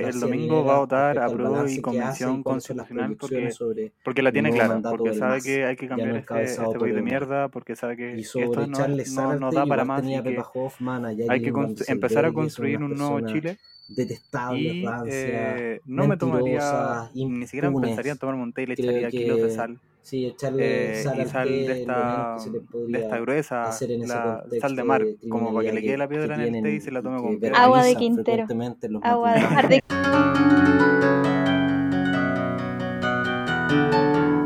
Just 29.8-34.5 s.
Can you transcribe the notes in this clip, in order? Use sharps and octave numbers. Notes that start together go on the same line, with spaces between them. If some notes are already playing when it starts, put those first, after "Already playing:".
F#2 C#5
C#4
C#3 D4
F#3 C#4
F#4
F#2
A4
F#2 B4
C#3 C#5
F#3 E5
F#2 G5
F#3
F#3
F#5
B2 E5
B2
F#3
F#3
B2 F#5
B2 G5
E2 F#5
D3 G5
F#3 A5
E2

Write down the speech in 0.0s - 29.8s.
el domingo va a votar al apruebo y convención constitucional porque, sobre porque la tiene clara, porque sabe que hay que cambiar este, este país de mierda, porque sabe que, esto no, no, da para más y a que a hay que empezar a construir un nuevo Chile detestables, y rancias, eh, no me tomaría, ni siquiera pensaría en tomarme un té y le Creo echaría kilos de sal. sí, echarle eh, sal y al sal de té esta, que se le de esta podría gruesa, hacer en ese la sal de mar, de como para que le quede que, la que piedra en el té y se la tome con piedra. Agua de Quintero. Agua de Mar de